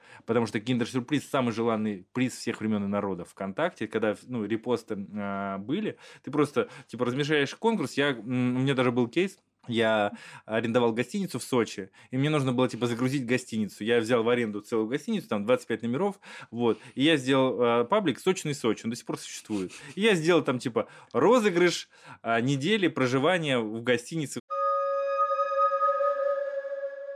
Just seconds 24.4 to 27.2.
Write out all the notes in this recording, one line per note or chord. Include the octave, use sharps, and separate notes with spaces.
C#5 D#6